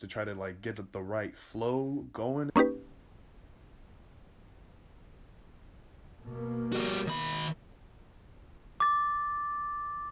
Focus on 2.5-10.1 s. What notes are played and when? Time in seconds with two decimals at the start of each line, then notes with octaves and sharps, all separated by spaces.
2.56 A#3 C#4 D#4 G4 B4
6.26 B2 A#3
6.73 G3 F#4
7.07 D#3 B5
8.80 D6 A6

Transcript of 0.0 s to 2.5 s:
to try to like get the right flow going